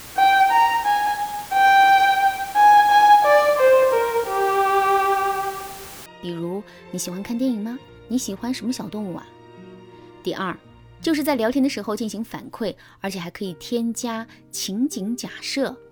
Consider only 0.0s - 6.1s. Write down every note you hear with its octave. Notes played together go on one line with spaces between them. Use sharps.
G5
A#5
G#5
G5
G#5
G#5
D5
C5
A#4
G4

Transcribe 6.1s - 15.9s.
比如你喜欢看电影吗？你喜欢什么小动物啊？第二，就是在聊天的时候进行反馈，而且还可以添加情景假设。